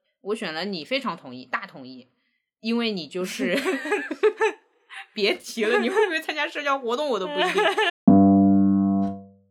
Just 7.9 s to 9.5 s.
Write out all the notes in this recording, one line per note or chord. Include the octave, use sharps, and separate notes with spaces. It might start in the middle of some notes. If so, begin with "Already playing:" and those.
G2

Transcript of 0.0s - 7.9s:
我选了你，非常同意，大同意，因为你就是。别提了，你会不会参加社交活动我都不一定。